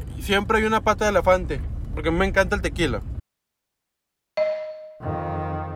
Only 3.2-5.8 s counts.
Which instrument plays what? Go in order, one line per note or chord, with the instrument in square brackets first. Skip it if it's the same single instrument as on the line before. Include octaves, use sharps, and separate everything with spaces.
[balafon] D#5
[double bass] F2 D#3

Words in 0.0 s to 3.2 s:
siempre hay una pata de elefante. Porque me encanta el tequila.